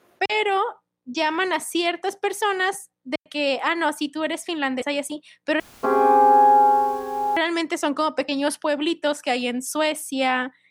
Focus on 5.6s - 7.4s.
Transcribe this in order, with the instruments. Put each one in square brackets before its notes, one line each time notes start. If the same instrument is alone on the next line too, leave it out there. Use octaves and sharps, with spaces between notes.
[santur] C4 C#4 G4 G#4